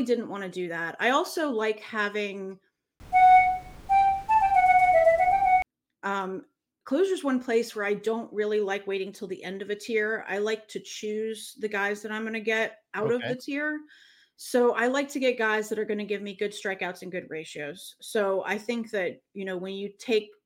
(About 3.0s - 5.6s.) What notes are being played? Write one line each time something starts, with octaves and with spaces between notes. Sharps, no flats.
F#5
G5
A5
G5
F#5
F#5
F#5
E5
E5
F#5
G5
F#5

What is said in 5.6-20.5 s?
um, closures one place where I don't really like waiting till the end of a tier. I like to choose the guys that I'm going to get out okay. of the tier. So I like to get guys that are going to give me good strikeouts and good ratios. So I think that, you know, when you take